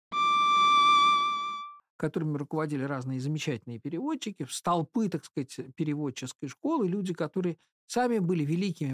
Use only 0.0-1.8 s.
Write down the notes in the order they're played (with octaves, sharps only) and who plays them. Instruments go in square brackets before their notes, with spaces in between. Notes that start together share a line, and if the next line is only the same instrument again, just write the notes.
[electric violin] D6